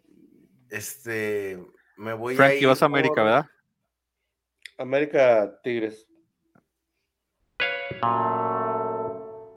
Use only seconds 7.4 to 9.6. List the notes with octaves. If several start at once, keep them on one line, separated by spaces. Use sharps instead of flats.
B4 C#5 F5
F#2 A#2 A3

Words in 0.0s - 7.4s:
este, me voy Frankie, a vas a América, ¿verdad? América Tigres.